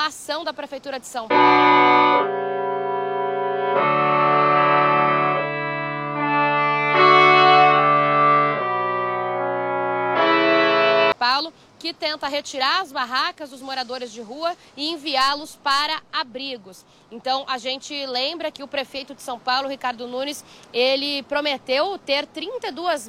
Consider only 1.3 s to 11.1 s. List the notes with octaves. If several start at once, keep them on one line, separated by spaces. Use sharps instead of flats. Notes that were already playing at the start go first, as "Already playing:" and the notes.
Already playing: B2 F#3 B3 D4
C#3 G3 B3
D3 F#3 A3
E4
D3 A3
D4
D3 A3 F#4
G4
B2 F#3 B3
C#4
C#3 E3 A3 E4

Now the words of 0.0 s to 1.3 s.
ação da Prefeitura de São